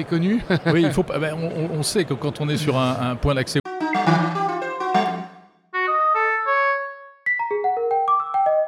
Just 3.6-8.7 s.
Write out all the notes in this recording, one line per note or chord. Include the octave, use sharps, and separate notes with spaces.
F#4
D#4
G3
D#3
E3
G4
F4
C5
F#4
G3
F2
F#4
D#5
A4
C#5
B6
A#5
G#4
F#5
A#4
G5
D6
E6
G5
D#5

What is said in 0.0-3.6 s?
connues, Oui, il faut. pas- ben, on, sait que quand on est sur un, un point d'accès